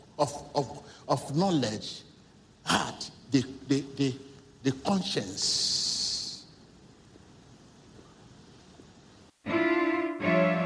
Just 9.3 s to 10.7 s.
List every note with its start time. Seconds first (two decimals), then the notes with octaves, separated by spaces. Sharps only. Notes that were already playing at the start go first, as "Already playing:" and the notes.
9.45 D4 E4 F4
10.22 F3 G3 D4 F4 C#5 E5